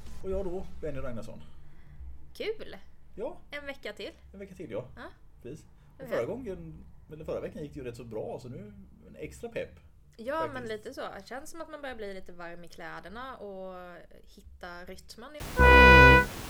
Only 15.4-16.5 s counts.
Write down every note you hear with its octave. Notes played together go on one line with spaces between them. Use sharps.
C2 B4